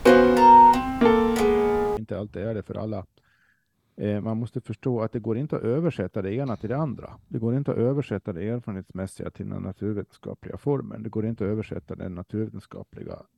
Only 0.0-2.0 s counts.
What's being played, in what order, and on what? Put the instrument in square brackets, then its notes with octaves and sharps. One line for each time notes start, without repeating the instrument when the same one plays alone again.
[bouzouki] E3 F3 C#4 [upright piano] B3 F#4 C5
[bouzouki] A#4 A5 A#5
C4
[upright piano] A#3 A4
[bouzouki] G#3 B3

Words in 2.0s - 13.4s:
inte alltid är det för alla. Eh, man måste förstå att det går inte att översätta det ena till det andra. Det går inte att översätta det erfarenhetsmässiga till den naturvetenskapliga formen. Det går inte att översätta den naturvetenskapliga